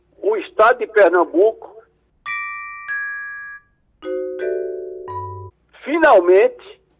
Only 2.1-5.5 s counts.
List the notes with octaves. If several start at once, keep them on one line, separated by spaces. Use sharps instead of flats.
D6 A#6 B6 D7
G#6
D#4 F#4 C5
F#4 G4 A4 B4 D5 E5
G2 B5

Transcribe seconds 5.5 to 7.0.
finalmente,